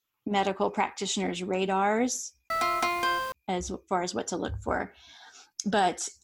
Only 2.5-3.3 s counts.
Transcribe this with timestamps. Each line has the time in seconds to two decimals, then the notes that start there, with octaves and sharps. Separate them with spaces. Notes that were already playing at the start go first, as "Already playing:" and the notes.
Already playing: E5
2.61 F4
2.82 F4
3.03 C5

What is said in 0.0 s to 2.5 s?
medical practitioners radars